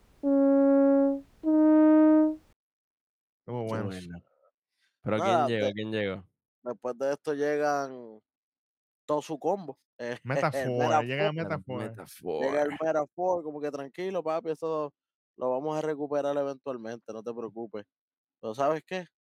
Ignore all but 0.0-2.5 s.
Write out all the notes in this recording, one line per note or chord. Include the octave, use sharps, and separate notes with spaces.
C#4
D#4